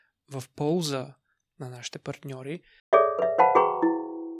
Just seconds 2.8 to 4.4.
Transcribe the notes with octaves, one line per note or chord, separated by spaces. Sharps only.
G#4 A4 C#5 D5 E5
B4 E5
B4 C5 F5 F#5 A5 B5
F#4 G#4 B4 G5 A#5 C#6
E4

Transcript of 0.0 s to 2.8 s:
в полза на нашите партньори,